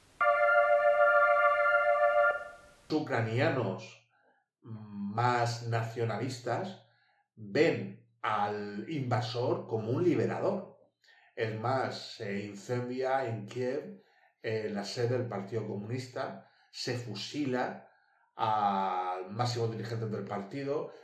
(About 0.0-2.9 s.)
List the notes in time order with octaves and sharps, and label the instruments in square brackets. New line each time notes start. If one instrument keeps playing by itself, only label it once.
[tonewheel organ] D5 F5